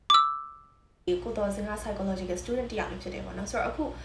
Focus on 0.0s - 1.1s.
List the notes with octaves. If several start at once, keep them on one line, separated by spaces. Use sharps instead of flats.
D6 E6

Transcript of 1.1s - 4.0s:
ကိုတော်စင်က psychological student တယောက်လည်းဖြစ်တယ်ပေါ့နော်ဆိုတော့အခု